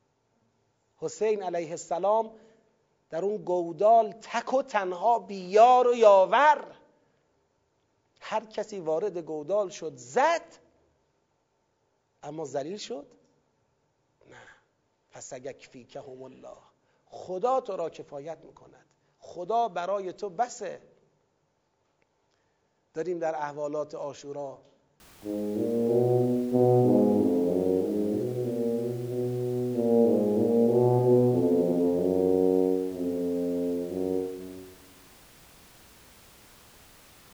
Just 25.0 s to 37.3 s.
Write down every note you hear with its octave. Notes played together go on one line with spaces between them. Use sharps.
G#2
A#2
B2
B2
G#2
F2
F#2
G#2
B2
A#2
B2
B2
A#2
G#2
A#2
B2
B2
F2
F2
F#2
F2
F#2